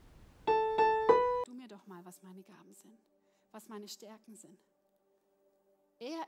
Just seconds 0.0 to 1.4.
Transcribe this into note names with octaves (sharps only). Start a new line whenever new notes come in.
A4 A5
A4 A5
B4 B5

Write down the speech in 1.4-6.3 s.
du mir doch mal, was meine Gaben sind, was meine Stärken sind. Er